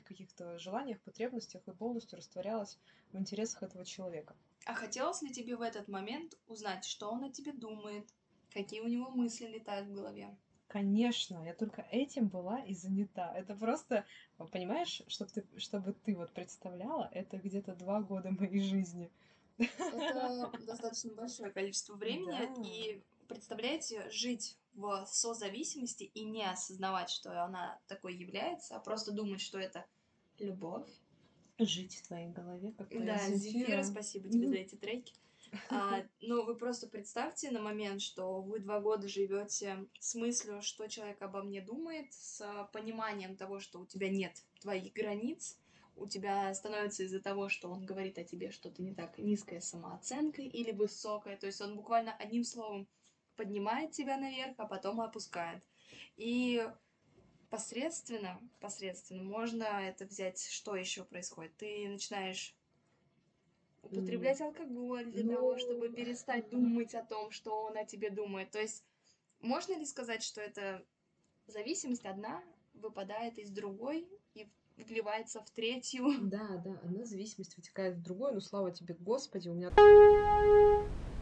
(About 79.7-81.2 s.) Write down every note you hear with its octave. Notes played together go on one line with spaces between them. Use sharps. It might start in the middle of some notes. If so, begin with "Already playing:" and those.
G#4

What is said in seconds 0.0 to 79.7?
каких-то желаниях, потребностях и полностью растворялась в интересах этого человека. А хотелось ли тебе в этот момент узнать, что он о тебе думает, какие у него мысли летают в голове? Конечно, я только этим была и занята. Это просто, понимаешь, чтобы ты, чтобы ты вот представляла, это где-то два года моей жизни. Это достаточно большое количество времени, Да. и представляете, жить в созависимости и не осознавать, что она такой является, а просто думать, что это любовь. Жить в твоей голове, как Да, Зефира, спасибо тебе за эти треки. А, ну, вы просто представьте на момент, что вы два года живете с мыслью, что человек обо мне думает, с пониманием того, что у тебя нет твоих границ, у тебя становится из-за того, что он говорит о тебе что-то не так, низкая самооценка или высокая, то есть он буквально одним словом поднимает тебя наверх, а потом опускает. И посредственно, посредственно можно это взять, что еще происходит. Ты начинаешь употреблять алкоголь для Ну, того, чтобы перестать думать о том, что он о тебе думает. То есть можно ли сказать, что эта зависимость одна выпадает из другой, и вливается в третью. Да, да, одна зависимость вытекает в другую, но слава тебе, Господи, у меня